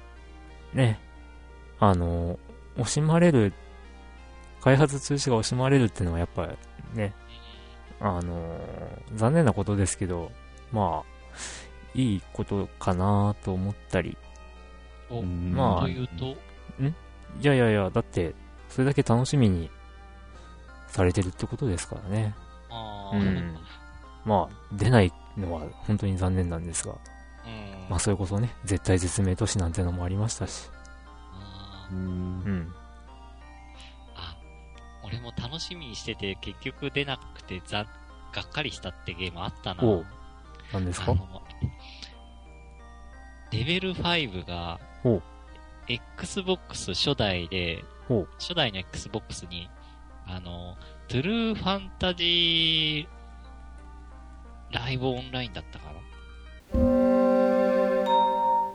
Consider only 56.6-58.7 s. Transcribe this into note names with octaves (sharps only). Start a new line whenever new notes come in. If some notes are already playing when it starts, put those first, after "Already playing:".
G3 G#3 B3 C5
A#5